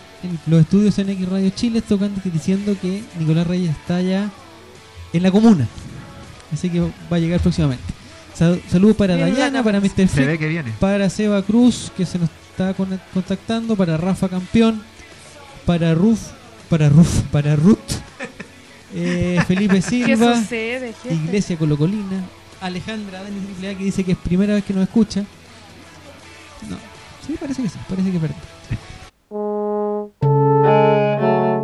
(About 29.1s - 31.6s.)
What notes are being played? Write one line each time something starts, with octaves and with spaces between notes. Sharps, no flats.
G#3
C#3 A4
G#3
F#3 A3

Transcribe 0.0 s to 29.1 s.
en los estudios NX Radio Chile, tocan diciendo que Nicolás Reyes está ya en la comuna. Así que va a llegar próximamente. Sal- saludos para Bien, Dayana, para Mr. Se Frick, ve que viene. para Seba Cruz, que se nos está con- contactando, para Rafa Campeón, para Ruf, para Ruf, para Ruth, eh, Felipe ¿Qué Silva, sucede? Iglesia Colocolina, Alejandra Dani Triple que dice que es primera vez que nos escucha. No, sí, parece que sí, parece que es verdad.